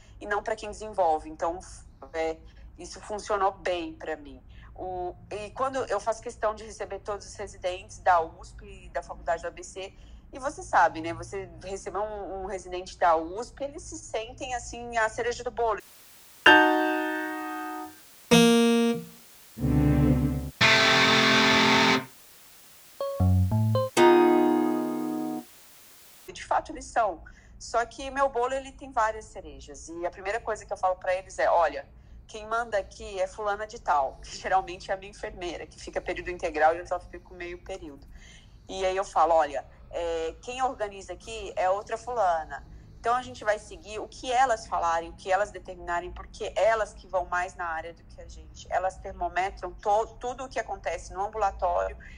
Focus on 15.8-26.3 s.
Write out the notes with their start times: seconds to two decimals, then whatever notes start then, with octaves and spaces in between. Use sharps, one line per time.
16.46 D#4 F#4 A5 G6 A6 F7
18.32 A#3
19.58 C#2 B2 D3 C4
20.62 C3 A3
23.01 C#5
23.20 F#2
23.52 A2
23.75 C5
23.97 D#3 B3 D#4 F4 G#4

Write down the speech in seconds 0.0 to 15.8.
e não para quem desenvolve. Então, é, isso funcionou bem para mim. O, e quando eu faço questão de receber todos os residentes da USP e da Faculdade do ABC, e você sabe, né? Você receber um, um, residente da USP, eles se sentem assim a cereja do bolo.